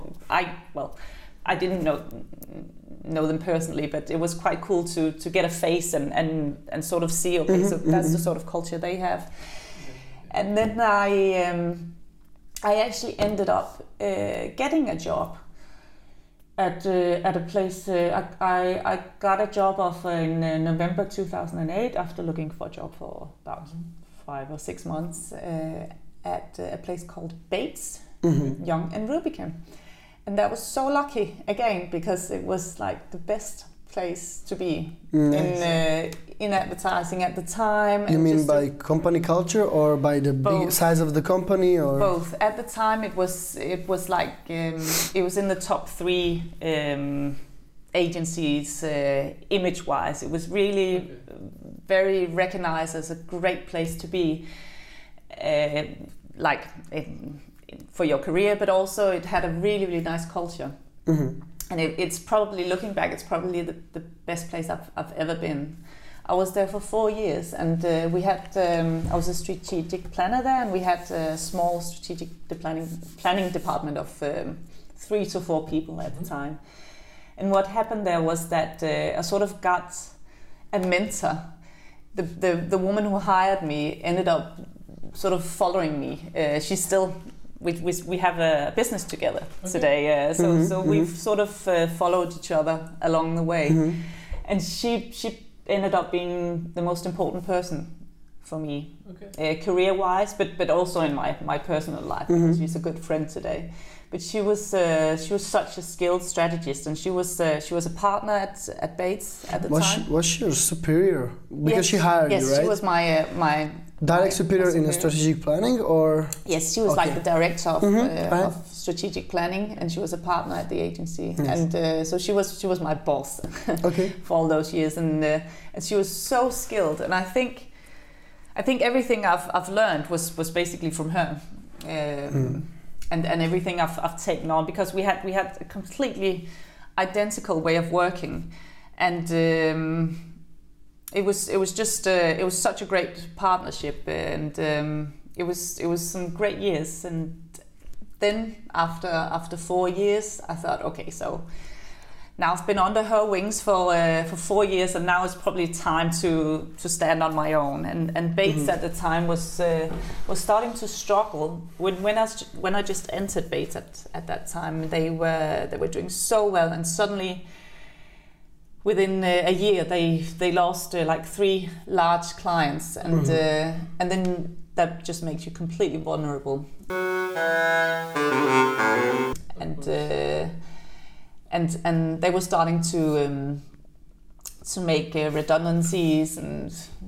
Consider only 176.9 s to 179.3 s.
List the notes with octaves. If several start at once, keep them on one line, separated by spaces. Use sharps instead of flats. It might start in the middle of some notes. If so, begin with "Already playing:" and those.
Already playing: F#3
E3
D3
C3
D3
C3
A2
B2
C3